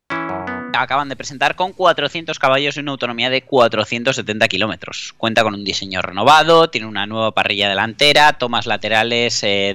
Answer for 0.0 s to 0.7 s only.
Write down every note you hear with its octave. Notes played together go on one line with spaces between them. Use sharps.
E3 C#4 E4
F#2
B3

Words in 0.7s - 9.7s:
acaban de presentar con 400 caballos y una autonomía de 470 kilómetros. Cuenta con un diseño renovado, tiene una nueva parrilla delantera, tomas laterales eh,